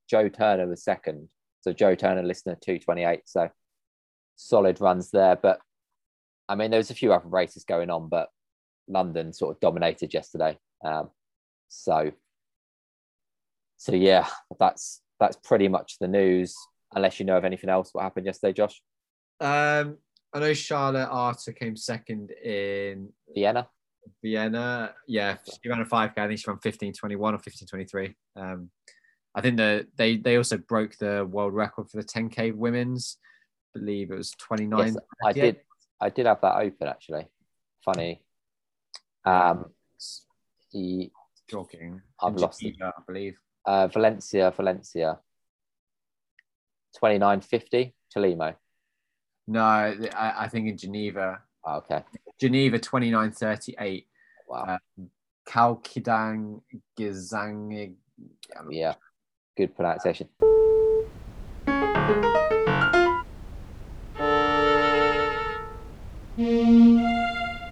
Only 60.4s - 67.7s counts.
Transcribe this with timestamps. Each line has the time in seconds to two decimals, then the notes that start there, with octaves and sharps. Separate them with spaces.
60.42 A4
61.67 C#4
61.82 G#4
61.95 D1
62.08 G#3
62.23 A#4
62.35 D#5
62.51 A4
62.67 F#1
62.81 F6
62.93 F4
63.06 B5
64.19 D3 A4 A#4
66.36 A#3
66.94 F5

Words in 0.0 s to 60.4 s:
Joe Turner was second. So Joe Turner listener 228. So solid runs there. But I mean, there was a few other races going on, but London sort of dominated yesterday. Um, so, so yeah, that's that's pretty much the news. Unless you know of anything else, what happened yesterday, Josh? Um, I know Charlotte Arter came second in Vienna. Vienna. Yeah, she ran a 5K. I think she ran 1521 or 1523. Um, I think the, they they also broke the world record for the 10K women's. I believe it was 29. Yes, I did. I did have that open actually. Funny. Um, the Jogging. I've In lost it. I believe. uh, Valencia, Valencia. Twenty nine fifty Chalimo. No, I, I think in Geneva. Oh, okay. Geneva 2938. Wow. Um, Kalkidan Gezahegne yeah. Good pronunciation.